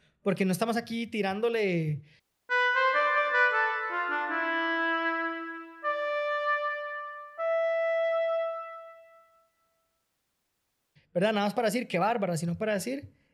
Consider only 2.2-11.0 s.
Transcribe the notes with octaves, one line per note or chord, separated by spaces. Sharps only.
B4
C5
D5
D5
B4
A4
F4
D4
E4
D5
E5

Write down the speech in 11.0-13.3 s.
¿verdad? Nada más para decir que bárbara, sino para decir,